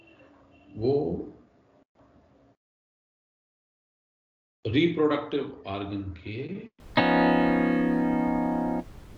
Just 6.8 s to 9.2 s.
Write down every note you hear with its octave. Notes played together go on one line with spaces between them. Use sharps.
F3 B3 C#4 D#4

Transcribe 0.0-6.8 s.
वो रिप्रोडक्टिव ऑर्गन के